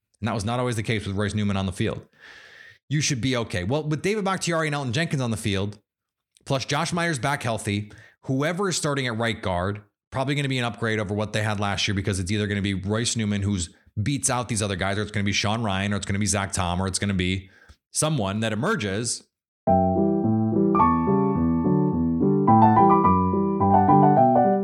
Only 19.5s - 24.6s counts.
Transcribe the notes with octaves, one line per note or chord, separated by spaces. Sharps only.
F#2 E5 G5
E3 G3
A2
E3 G3
D6
E2 A5 C#6
C#3 G3
E2
D3 F#3
E2
D3 G3
A2 G5 B5
F#5 A5
E3 G3 G5 B5
B5 D6
F#2 B5 D6
E3 G3
G2 G5 B5
G5
F#5 A5
D3 G3 G5 B5
F#5 A5
B2 E5 G5
D5 F#5
G3